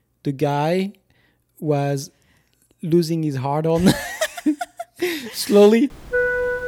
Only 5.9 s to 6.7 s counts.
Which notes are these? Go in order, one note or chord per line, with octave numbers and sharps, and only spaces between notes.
B4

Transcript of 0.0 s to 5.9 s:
the guy was losing his heart on. Slowly